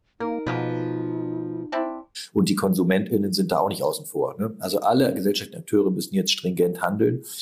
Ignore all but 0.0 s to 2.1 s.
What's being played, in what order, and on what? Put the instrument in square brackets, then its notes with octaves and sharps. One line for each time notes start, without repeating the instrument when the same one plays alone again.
[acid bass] A#3 [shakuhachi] D#4 [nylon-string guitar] A#4
[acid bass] B2 [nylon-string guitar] F3 [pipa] G#3 A#3 B4
[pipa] C4 D4 E4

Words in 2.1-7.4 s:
Und die KonsumentInnen sind da auch nicht außen vor. Ne? Also alle gesellschaftlichen Akteure müssen jetzt stringent handeln.